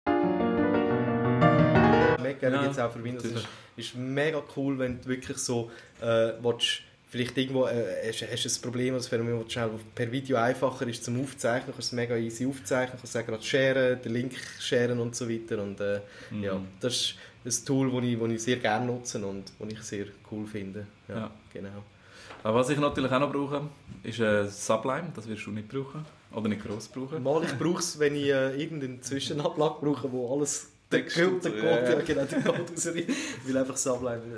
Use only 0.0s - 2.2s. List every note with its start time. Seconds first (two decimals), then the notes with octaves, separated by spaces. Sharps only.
0.06 D4 F4 G#4
0.23 F#3
0.40 A#3
0.57 D4
0.63 B4
0.74 A#3 F#4 A#4
0.90 B2
1.08 A#3
1.24 B2
1.41 D#3 D5 F5
1.59 D#3
1.75 D#2 F#4
1.84 G#4
1.93 A#4
2.01 B4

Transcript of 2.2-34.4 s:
für Mac, aber ja. gibt es auch für Windows. Es ist, ist mega cool, wenn du wirklich so äh, willst, vielleicht irgendwo äh, hast, hast ein Problem, das Phänomen, das schnell per Video einfacher ist zum Aufzeichnen, du kannst es mega easy aufzeichnen, kannst es gerade sharen, den Link sharen und so weiter und äh, mhm. ja, das ist ein Tool, das ich, das ich sehr gerne nutze und das ich sehr cool finde. Ja, ja. genau. Aber was ich natürlich auch noch brauche, ist äh, Sublime. Das wirst du nicht brauchen. Oder nicht gross brauchen. Mal, ich brauche es, wenn ich äh, irgendeinen Zwischenablage brauche, wo alles der der Code, ja, ja. genau, der Code rausreißt. Weil einfach Sublime,